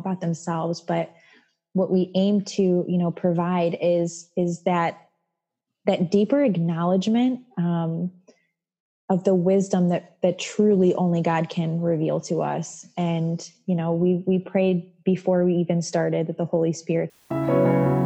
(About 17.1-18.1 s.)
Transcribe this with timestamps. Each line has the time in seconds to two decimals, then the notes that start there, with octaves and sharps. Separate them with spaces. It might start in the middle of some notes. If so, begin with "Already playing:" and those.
17.30 C#3 E4 E5
17.48 F#3 B3 C#4 C#5
17.64 C#3 C#4 C#5
17.82 F#3 B3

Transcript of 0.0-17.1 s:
about themselves. But what we aim to, you know, provide is is that that deeper acknowledgement um, of the wisdom that that truly only God can reveal to us. And you know, we we prayed before we even started that the Holy Spirit